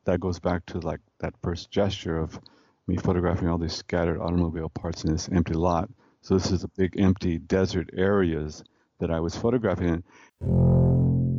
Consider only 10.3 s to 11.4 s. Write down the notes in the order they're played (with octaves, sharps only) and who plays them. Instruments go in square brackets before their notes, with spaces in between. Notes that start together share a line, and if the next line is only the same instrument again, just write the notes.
[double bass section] F1